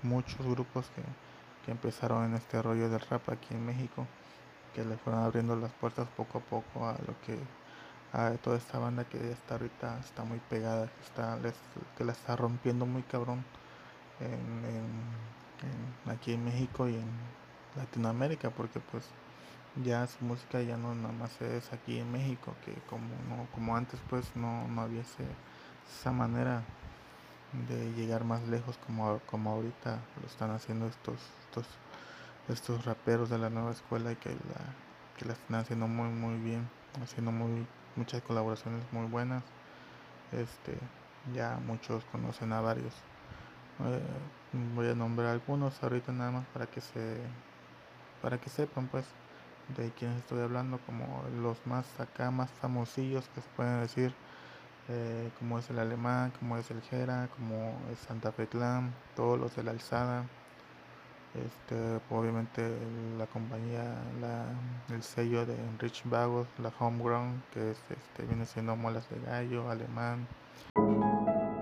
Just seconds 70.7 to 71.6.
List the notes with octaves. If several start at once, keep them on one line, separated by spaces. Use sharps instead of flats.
A1 A2 G#3 B5
G#5
E5